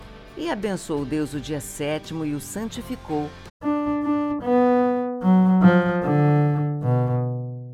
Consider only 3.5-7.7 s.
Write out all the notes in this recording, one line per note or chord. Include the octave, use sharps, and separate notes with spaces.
D4
D4
B3
F#3
F3
D3
B2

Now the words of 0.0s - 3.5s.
E abençoou Deus o dia sétimo e o santificou,